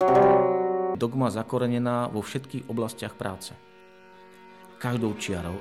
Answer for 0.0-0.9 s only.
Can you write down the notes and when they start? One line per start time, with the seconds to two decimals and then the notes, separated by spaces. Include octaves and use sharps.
0.01 F#3
0.08 C3
0.15 G3
0.22 F#3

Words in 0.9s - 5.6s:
dogma zakorenená vo všetkých oblastiach práce– Každou čiarou